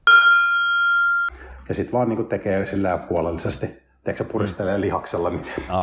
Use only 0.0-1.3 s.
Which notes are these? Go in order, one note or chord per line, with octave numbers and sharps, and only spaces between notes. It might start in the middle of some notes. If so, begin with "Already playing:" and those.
F6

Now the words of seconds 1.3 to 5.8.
Ja sitten vaan niin tekee sillä puolellisesti teekö puristelee lihaksella, niin Aivan.